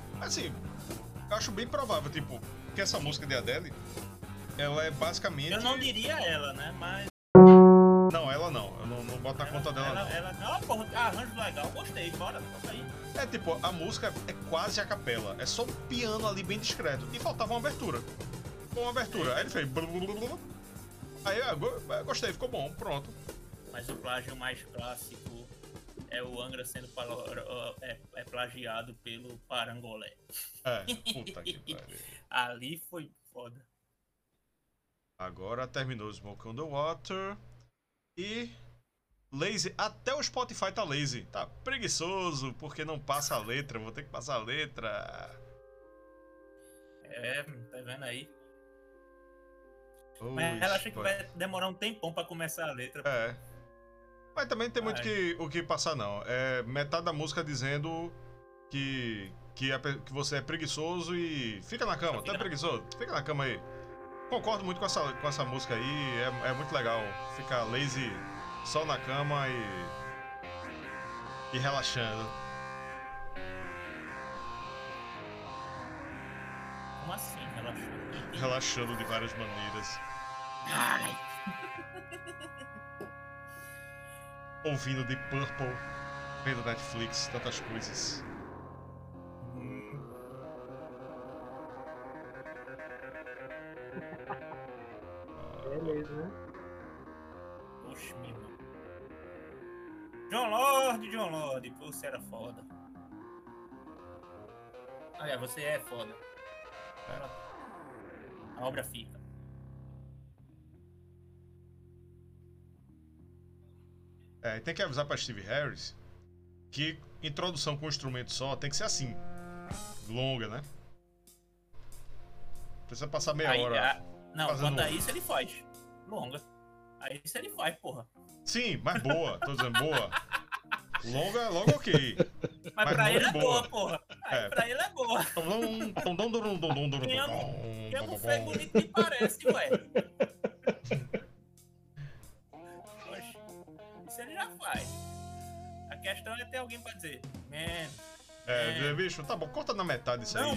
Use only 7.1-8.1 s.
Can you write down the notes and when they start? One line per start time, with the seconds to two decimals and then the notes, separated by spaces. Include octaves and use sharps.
7.35 F#3